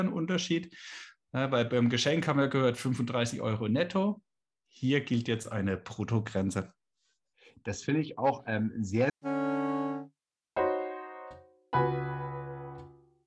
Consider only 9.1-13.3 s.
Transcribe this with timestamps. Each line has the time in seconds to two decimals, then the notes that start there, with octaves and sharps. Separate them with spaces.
9.25 D3 C#4
10.56 D#4 F#4 C5 C#5 B5 C6
11.73 C#2 F#4 B4 G#5 B5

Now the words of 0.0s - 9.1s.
ein Unterschied. Weil beim Geschenk haben wir gehört 35 Euro netto. Hier gilt jetzt eine Bruttogrenze. Das finde ich auch ähm, sehr,